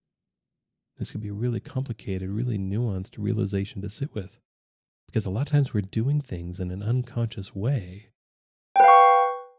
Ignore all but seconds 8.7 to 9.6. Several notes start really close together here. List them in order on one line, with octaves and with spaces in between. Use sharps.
G5 B4 F5 C#6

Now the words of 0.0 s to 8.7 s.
This could be a really complicated, really nuanced realization to sit with. Because a lot of times we're doing things in an unconscious way